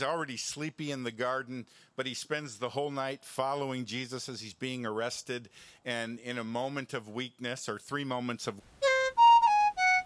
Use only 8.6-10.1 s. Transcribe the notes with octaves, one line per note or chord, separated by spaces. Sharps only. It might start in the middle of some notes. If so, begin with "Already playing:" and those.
C#5
C5
A#5
A#5
G#5
F#5